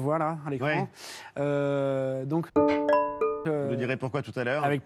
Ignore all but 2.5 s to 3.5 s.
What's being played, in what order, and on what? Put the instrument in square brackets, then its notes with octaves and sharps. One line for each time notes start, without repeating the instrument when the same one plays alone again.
[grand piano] D4 [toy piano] A4
[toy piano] D5 B5
A4